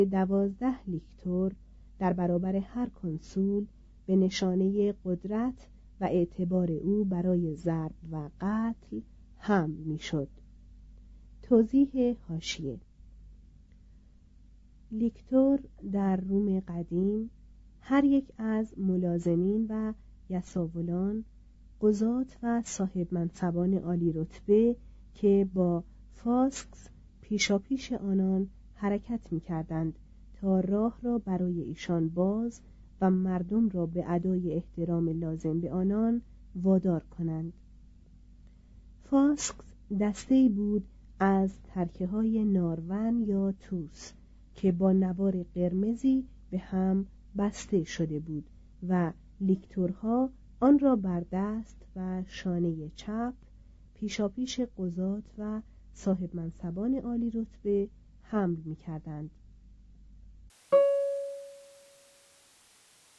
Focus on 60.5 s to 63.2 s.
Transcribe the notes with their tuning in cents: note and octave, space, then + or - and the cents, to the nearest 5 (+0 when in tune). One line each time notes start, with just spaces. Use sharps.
C#5 +15